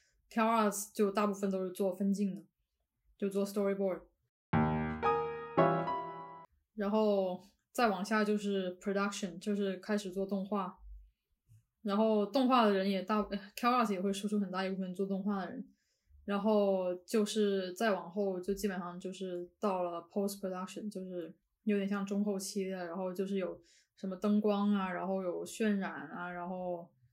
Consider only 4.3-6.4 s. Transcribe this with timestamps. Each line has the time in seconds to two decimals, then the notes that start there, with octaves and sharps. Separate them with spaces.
4.53 D#2
5.03 A#4 G#5 D#6
5.57 E3 G3 F4 C#5 E5
5.87 B5